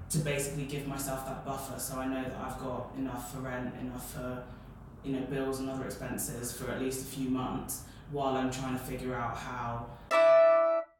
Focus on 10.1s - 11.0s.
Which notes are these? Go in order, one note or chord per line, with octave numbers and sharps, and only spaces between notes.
D4 E4 D5 E5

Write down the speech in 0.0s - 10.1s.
to basically give myself that buffer so I know that I've got enough for rent, enough for you know bills and other expenses for at least a few months while I'm trying to figure out how